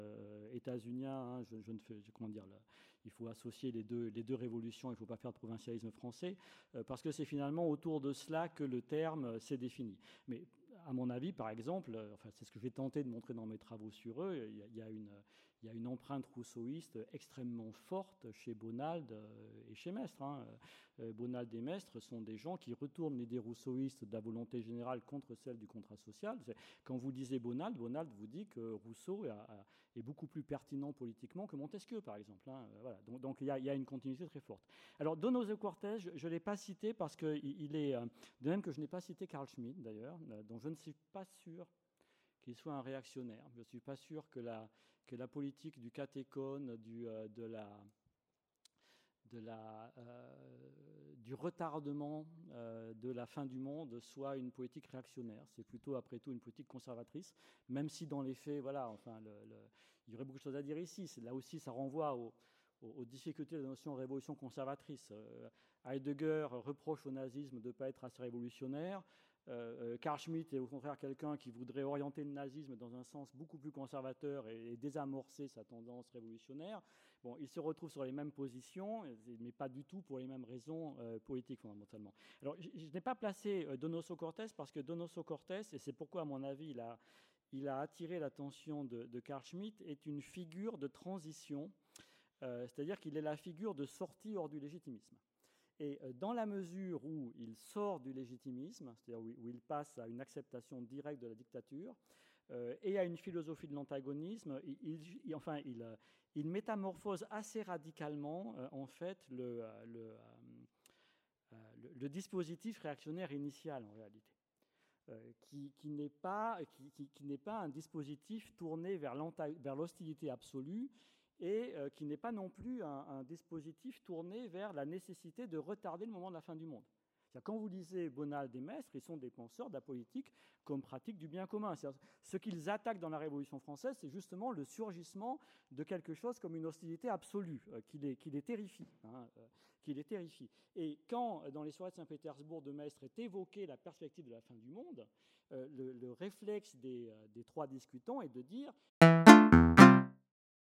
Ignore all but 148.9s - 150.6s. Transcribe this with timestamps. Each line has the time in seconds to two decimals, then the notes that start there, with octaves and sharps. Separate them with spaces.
149.02 E3
149.27 A3 D4 F4
149.52 E2
149.77 C3 G3 C4 F4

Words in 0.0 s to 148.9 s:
états-unien. Hein, je, ne fais, comment dire, il faut associer les deux, les deux révolutions. Il ne faut pas faire de provincialisme français parce que c'est finalement autour de cela que le terme s'est défini. Mais à mon avis, par exemple, euh, enfin, c'est ce que je vais tenter de montrer dans mes travaux sur eux, il y a, une, il y a une empreinte rousseauiste extrêmement forte chez Bonald euh, et chez Mestre. Hein. Euh, Bonald et Mestre sont des gens qui retournent l'idée rousseauiste de la volonté générale contre celle du contrat social. Quand vous lisez Bonald, Bonald vous dit que Rousseau est beaucoup plus pertinent politiquement que Montesquieu, par exemple. Hein. Voilà. Donc, il, y a, une continuité très forte. Alors, Donoso Cortés, je ne l'ai pas cité parce qu'il est, de même que je n'ai pas cité Carl Schmitt, d'ailleurs, dont je ne suis pas sûr qu'il soit un réactionnaire. Je ne suis pas sûr que la, que la politique du catéchone, du, euh, euh, du retardement euh, de la fin du monde soit une politique réactionnaire. C'est plutôt, après tout, une politique conservatrice, même si dans les faits, voilà, enfin, il y aurait beaucoup de choses à dire ici. Là aussi, ça renvoie aux difficultés de la notion de révolution conservatrice. Heidegger reproche au nazisme de ne pas être assez révolutionnaire. Euh, euh, Karl Schmitt est au contraire quelqu'un qui voudrait orienter le nazisme dans un sens beaucoup plus conservateur et, désamorcer sa tendance révolutionnaire. Bon, il se retrouve sur les mêmes positions, mais pas du tout pour les mêmes raisons euh, politiques fondamentalement. Alors, je, n'ai pas placé Donoso Cortés parce que Donoso Cortés, et c'est pourquoi à mon avis il a, il a attiré l'attention de, de Karl Schmitt, est une figure de transition, c'est-à-dire qu'il est la figure de sortie hors du légitimisme. Et euh, dans la mesure où il sort du légitimisme, c'est-à-dire où il passe à une acceptation directe de la dictature, euh, et à une philosophie de l'antagonisme, il, enfin, euh, il, métamorphose assez radicalement, en fait, le, dispositif réactionnaire initial, en réalité. qui, n'est pas, un dispositif tourné vers l'hostilité absolue, et euh, qui n'est pas non plus un, dispositif tourné vers la nécessité de retarder le moment de la fin du monde. Quand vous lisez Bonald et Mestre, ils sont des penseurs de la politique comme pratique du bien commun. Ce qu'ils attaquent dans la Révolution française, c'est justement le surgissement de quelque chose comme une hostilité absolue, euh, qui, les, qui, terrifie, hein, euh, qui les terrifie. Et quand, dans les soirées de Saint-Pétersbourg de Mestre, est évoquée la perspective de la fin du monde, le, réflexe des, des trois discutants est de dire